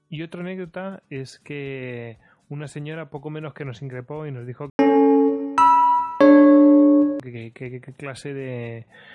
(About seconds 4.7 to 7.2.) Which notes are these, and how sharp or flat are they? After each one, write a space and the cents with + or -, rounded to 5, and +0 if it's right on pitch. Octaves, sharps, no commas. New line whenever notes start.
C#4 +0 A4 +15
B5 -25 E6 +0
D4 +0 G#4 +0 C#5 -10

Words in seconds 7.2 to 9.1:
que qué clase de,